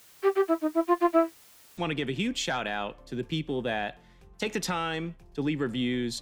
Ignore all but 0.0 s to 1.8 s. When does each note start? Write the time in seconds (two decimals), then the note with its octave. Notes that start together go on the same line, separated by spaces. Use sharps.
0.22 G4
0.35 G4
0.48 E4
0.61 D#4
0.74 E4
0.87 F4
1.00 F4
1.13 E4